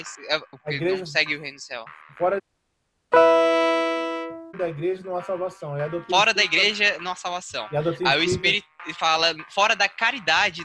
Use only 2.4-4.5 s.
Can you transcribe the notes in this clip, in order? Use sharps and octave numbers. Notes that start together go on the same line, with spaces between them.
E4 B4 E5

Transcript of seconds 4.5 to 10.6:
da igreja não há salvação. É a Fora da igreja não há salvação. A doutrina Aí o Espírito fala, fora da caridade